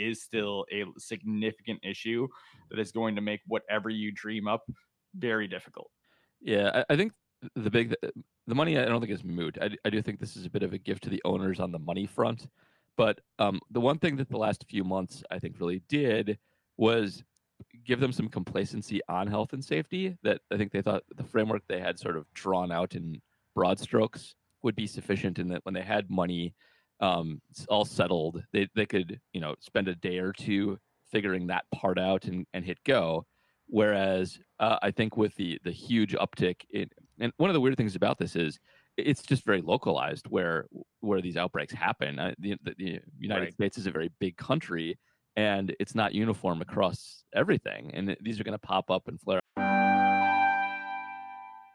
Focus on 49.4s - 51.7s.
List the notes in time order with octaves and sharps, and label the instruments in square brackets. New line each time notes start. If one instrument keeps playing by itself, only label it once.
[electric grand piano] G2 B3 D4 [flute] G5
[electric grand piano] A5 B5